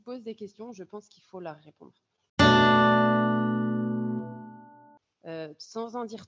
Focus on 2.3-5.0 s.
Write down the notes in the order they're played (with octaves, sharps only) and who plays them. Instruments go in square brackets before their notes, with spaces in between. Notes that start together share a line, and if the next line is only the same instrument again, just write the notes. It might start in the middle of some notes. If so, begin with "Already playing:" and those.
[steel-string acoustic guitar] B2 A3 [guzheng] D4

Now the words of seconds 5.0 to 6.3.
euh, sans en dire